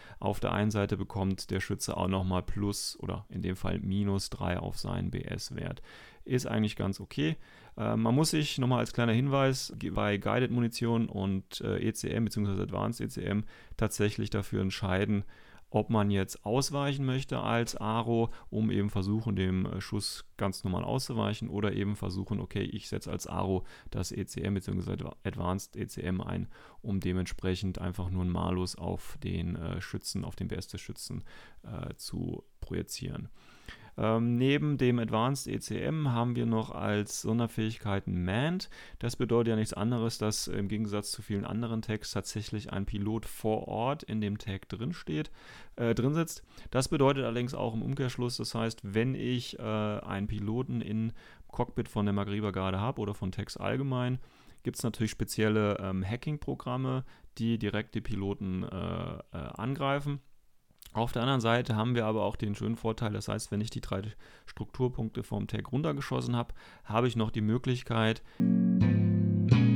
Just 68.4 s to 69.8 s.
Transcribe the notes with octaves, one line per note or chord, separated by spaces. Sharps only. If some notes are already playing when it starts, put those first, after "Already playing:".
Already playing: A#2 F#3 A#3 C#4
G#2 F3 B3
A#2 G#3 C#4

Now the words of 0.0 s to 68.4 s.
Auf der einen Seite bekommt der Schütze auch nochmal plus oder in dem Fall minus 3 auf seinen BS-Wert. Ist eigentlich ganz okay. Äh, man muss sich nochmal als kleiner Hinweis bei Guided Munition und äh, ECM bzw. Advanced ECM tatsächlich dafür entscheiden, ob man jetzt ausweichen möchte als Aro, um eben versuchen, dem äh, Schuss ganz normal auszuweichen oder eben versuchen, okay, ich setze als Aro das ECM bzw. Advanced ECM ein, um dementsprechend einfach nur einen Malus auf den äh, Schützen, auf den BS des Schützen äh, zu projizieren. Ähm, neben dem Advanced ECM haben wir noch als Sonderfähigkeit Manned. Das bedeutet ja nichts anderes, dass im Gegensatz zu vielen anderen Tags tatsächlich ein Pilot vor Ort in dem Tag drin steht, äh, drin sitzt. Das bedeutet allerdings auch im Umkehrschluss, das heißt, wenn ich äh, einen Piloten in Cockpit von der Magriba Garde habe oder von Tags allgemein, gibt es natürlich spezielle ähm, Hacking-Programme, die direkt die Piloten äh, äh, angreifen. Auf der anderen Seite haben wir aber auch den schönen Vorteil, das heißt, wenn ich die drei Strukturpunkte vom Tag runtergeschossen habe, habe ich noch die Möglichkeit,